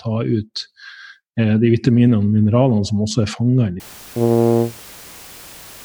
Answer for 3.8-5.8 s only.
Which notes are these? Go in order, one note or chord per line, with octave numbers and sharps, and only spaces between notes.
A#2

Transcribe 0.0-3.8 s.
ta ut Eh, de vitaminene og mineralene som også er fanga inn